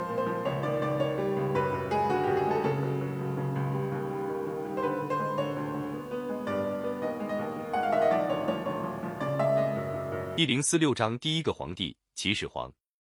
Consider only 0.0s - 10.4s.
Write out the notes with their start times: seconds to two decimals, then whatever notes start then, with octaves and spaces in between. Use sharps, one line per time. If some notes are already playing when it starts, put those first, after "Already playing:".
Already playing: F3 G#3 C4 C5
0.09 A#2
0.18 C5
0.26 F3
0.45 C#2 C#5
0.63 D#3 D5
0.81 C#2 D5
1.00 D#3 C#5
1.18 G3
1.36 C#2
1.54 F#2 B4
1.73 F#2
1.91 G#3 G#4
2.09 D3 F#4
2.23 F#2 G4
2.37 G#4
2.46 G#3 A4
2.64 C#3 A4
2.83 F#3
3.01 F#3
3.19 C#2
3.37 C#3
3.55 C#2
3.73 G3
3.92 D#2
4.10 G3
4.28 D#3
4.46 D#3
4.65 G3
4.77 C5
4.83 D3 B4
5.01 D3
5.10 C5
5.19 G#3
5.38 D3 C#5
5.56 D2
5.74 D3
5.92 B3
6.11 B3
6.29 G#3
6.47 G2 D5
6.66 G2
6.84 B3
7.02 D#2 D#5
7.20 G#3
7.29 D#5
7.39 D#2
7.56 D#3
7.73 G#3 F#5
7.83 F5
7.92 D#3 E5
8.02 D#5
8.11 F3 D5
8.30 D2 C#5
8.48 F3 C#5
8.66 D2 C#5
8.84 F3
9.03 F3
9.20 C#3 D5
9.39 G#3 E5
9.57 G#3 D#5
9.75 F#2
9.94 F#2
10.12 F#2